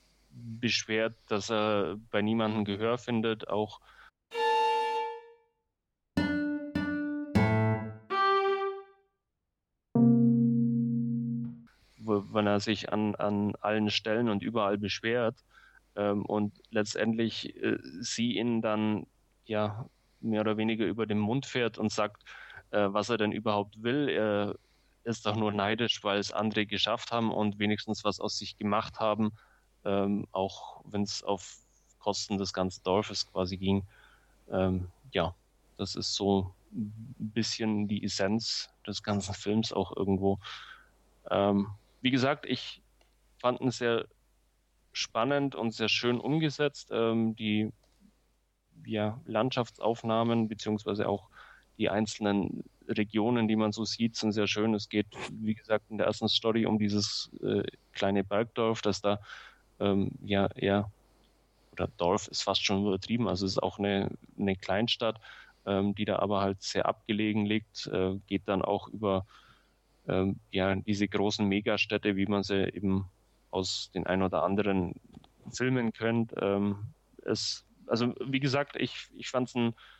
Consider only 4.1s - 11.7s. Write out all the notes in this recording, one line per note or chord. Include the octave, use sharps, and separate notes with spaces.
A#4 A5
D4
D4
A2
G4
C3 A#3